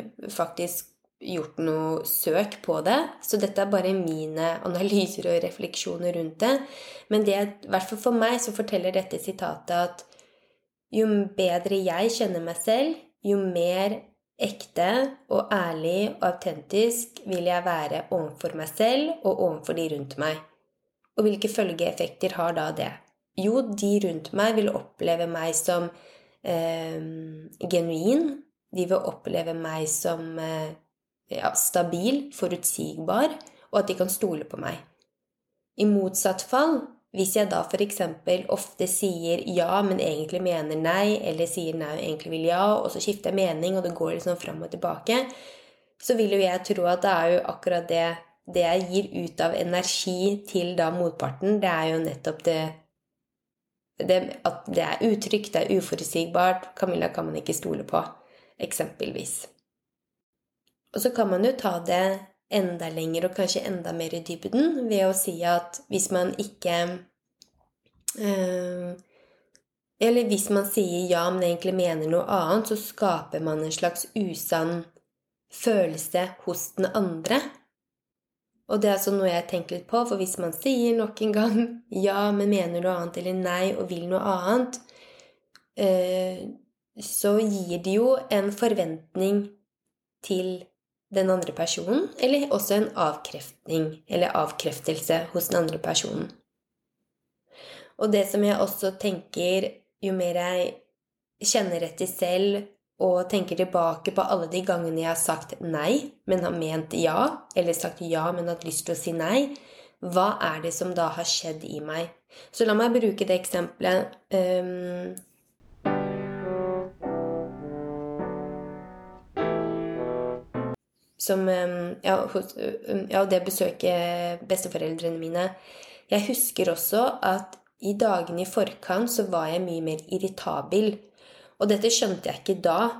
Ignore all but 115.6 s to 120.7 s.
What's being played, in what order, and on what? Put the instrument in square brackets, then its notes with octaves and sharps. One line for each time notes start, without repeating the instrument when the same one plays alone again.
[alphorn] B2 [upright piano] D3 G3 B3 D4 G4
[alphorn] F#3
[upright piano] C3 G3 D4 F#4 [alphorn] E3
[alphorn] D3
[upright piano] F#3 B3 D4 F#4
[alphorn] B2 [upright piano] E3 A3 E4 G4
[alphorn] B2
[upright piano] B2 A3 C4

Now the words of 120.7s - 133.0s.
som um, ja, hos, um, ja, det besøket besteforeldrene mine jeg husker også at i dagene i forkant så var jeg mye mer irritabel. Og dette skjønte jeg ikke da.